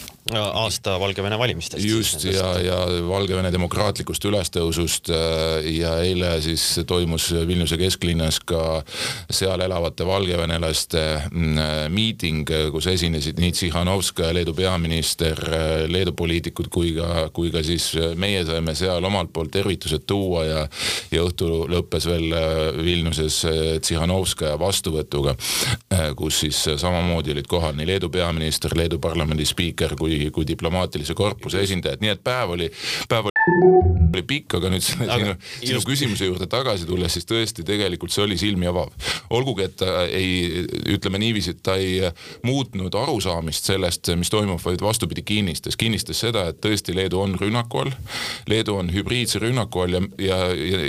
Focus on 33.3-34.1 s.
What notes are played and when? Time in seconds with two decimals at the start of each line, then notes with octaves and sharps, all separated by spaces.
33.36 A5
33.47 F3
33.62 F#4
33.81 F2
33.97 E2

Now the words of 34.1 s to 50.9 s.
oli pikk, aga nüüd selle aga, sinu, sinu küsimuse juurde tagasi tulles, siis tõesti tegelikult see oli silmi avav. olgugi, et ta ei, ütleme niiviisi, et ta ei muutnud arusaamist sellest, mis toimub, vaid vastupidi kinnistas, kinnistas seda, et tõesti Leedu on rünnaku all. Leedu on hübriidse rünnaku all ja, ja, ja,